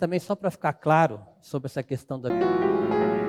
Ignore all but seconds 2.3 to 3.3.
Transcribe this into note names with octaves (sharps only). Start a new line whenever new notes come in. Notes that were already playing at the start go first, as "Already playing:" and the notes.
Already playing: B1 A2 F4
E3 F#4
G#3 G4
A2
G#4
B1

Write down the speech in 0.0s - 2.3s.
também, só para ficar claro sobre essa questão da